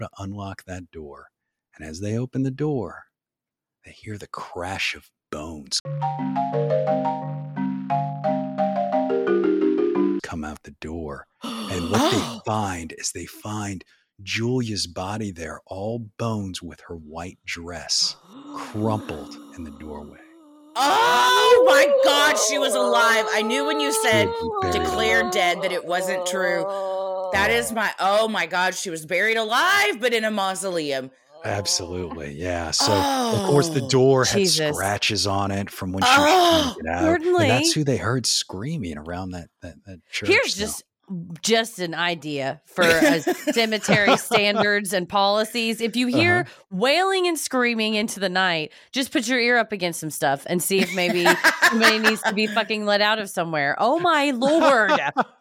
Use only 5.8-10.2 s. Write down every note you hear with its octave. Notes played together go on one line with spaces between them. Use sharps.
D3
G5 A#5
G3 C4
F5 G#5
D3 A#4 D5
C5 D#5
G3 C4 D#5 G5
G5 A#5
D3
G3 C4
D3 F5 G#5
G3 C4 D#5 G5
G3 D#5 G5
D5 F5
C4 D#5 G5
G4 A#4
G3 F4 G#4
D#4 G4
C4 D#4 G4
F4 G#4
G3 D4 F4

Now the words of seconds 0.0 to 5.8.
to unlock that door. And as they open the door, they hear the crash of bones